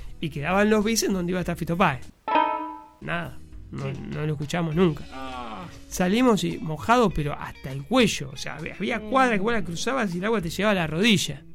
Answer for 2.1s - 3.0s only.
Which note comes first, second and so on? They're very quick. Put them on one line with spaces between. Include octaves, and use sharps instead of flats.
A4 E4 D#4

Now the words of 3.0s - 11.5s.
Nada, no, no lo escuchamos nunca. Salimos y mojado, pero hasta el cuello. O sea, había- había cuadra que vos la cruzabas y el agua te llevaba a la rodilla.